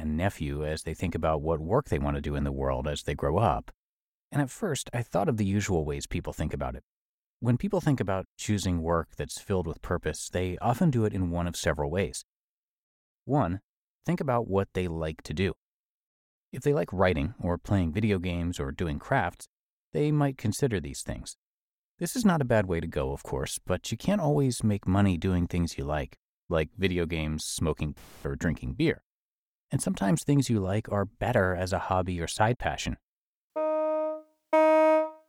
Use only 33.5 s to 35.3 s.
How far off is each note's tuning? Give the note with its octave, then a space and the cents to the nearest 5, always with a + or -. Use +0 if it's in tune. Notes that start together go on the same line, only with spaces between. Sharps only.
D#4 +0
D#4 +15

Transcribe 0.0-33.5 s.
and nephew as they think about what work they want to do in the world as they grow up. And at first, I thought of the usual ways people think about it. When people think about choosing work that's filled with purpose, they often do it in one of several ways. One, think about what they like to do. If they like writing or playing video games or doing crafts, they might consider these things. This is not a bad way to go, of course, but you can't always make money doing things you like, like video games, smoking, or drinking beer. And sometimes things you like are better as a hobby or side passion.